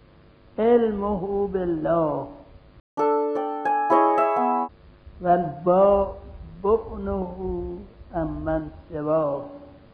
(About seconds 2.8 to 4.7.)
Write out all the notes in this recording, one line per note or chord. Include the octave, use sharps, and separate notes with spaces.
D4 A4
D5 G5
G#5
E4 G#4 C#5 D#5
E5
B3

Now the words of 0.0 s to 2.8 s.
علمه بالله